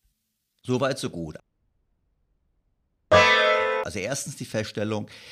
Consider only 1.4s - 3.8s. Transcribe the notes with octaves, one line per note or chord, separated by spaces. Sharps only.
A3 B3 C4 D#5 D6 G#6